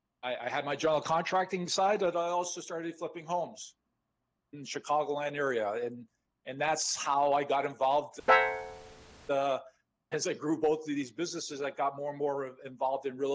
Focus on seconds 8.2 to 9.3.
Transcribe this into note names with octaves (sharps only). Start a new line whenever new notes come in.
A4 C5 E5 F#5 G#5 A#5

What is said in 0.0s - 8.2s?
I, I had my general contracting side, but I also started flipping homes in the Chicagoland area. And and that's how I got involved.